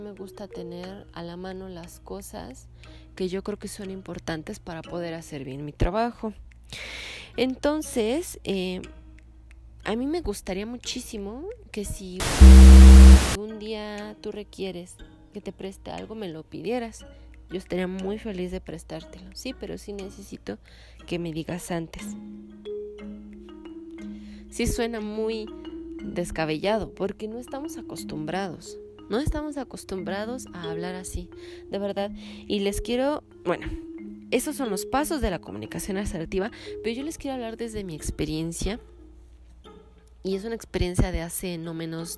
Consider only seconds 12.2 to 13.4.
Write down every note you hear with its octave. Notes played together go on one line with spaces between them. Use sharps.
C2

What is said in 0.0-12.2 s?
me gusta tener a la mano las cosas que yo creo que son importantes para poder hacer bien mi trabajo. Entonces, eh, a mí me gustaría muchísimo que si